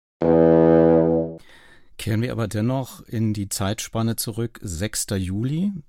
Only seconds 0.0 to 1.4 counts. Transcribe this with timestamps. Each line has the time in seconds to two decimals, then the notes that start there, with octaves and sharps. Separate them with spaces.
0.22 E2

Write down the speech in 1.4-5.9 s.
hat. Kehren wir aber dennoch in die Zeitspanne zurück, 6. Juli